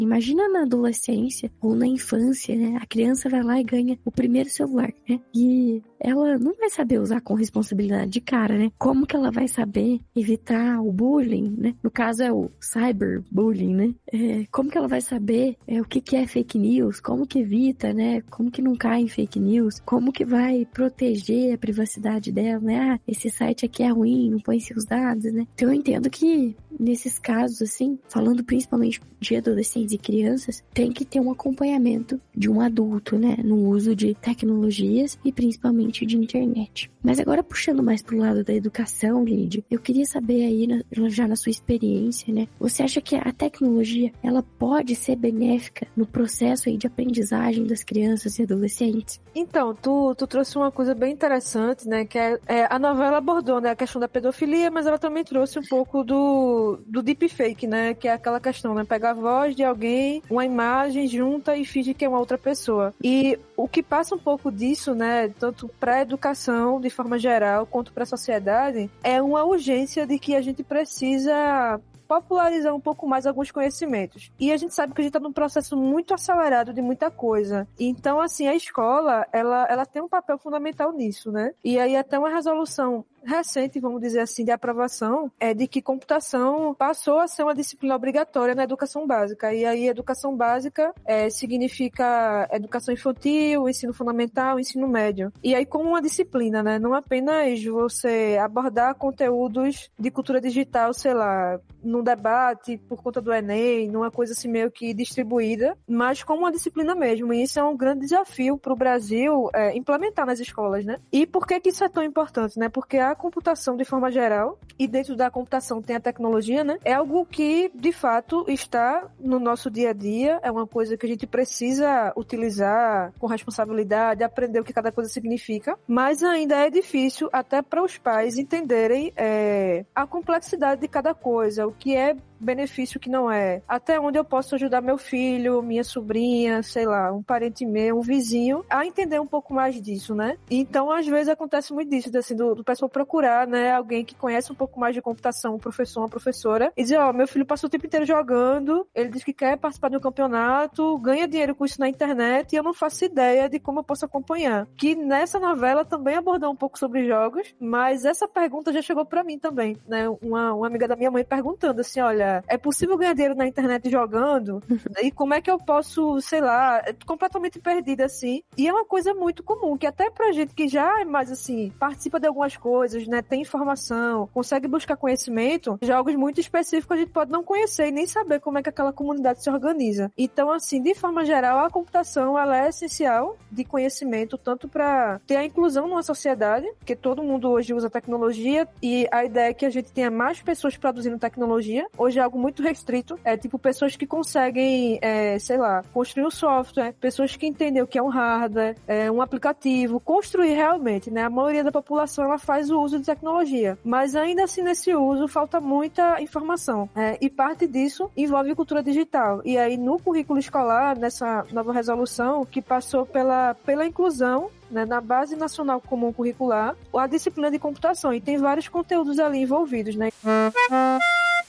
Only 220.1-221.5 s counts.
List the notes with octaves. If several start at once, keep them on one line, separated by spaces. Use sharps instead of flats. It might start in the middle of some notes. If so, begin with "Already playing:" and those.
A3
B4
C4
F5